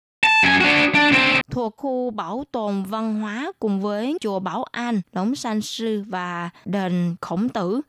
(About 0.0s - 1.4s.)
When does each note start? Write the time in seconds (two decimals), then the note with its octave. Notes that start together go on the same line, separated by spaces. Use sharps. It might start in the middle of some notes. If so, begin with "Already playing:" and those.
0.24 A5
0.43 F#2 G#5
0.61 D4 F#4
0.95 D4
1.12 D2 C4